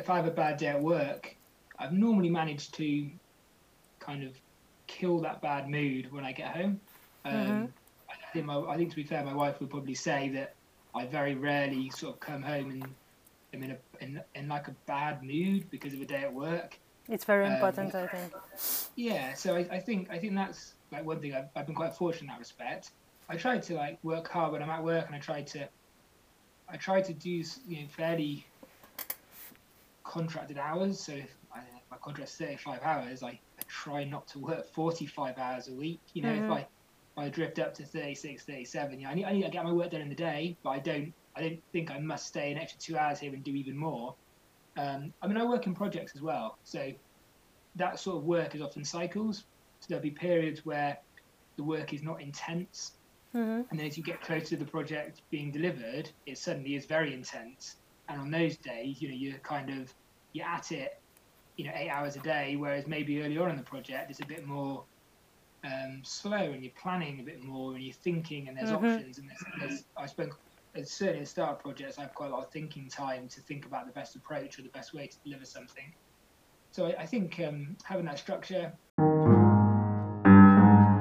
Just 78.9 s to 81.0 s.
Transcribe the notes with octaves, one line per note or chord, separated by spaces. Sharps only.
D#3
A#2
G#2
G2
G#2